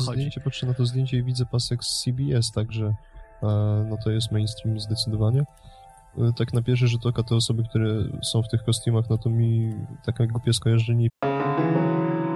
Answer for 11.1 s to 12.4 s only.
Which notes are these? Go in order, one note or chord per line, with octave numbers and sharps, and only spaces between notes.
C#3
D3
E3
F#3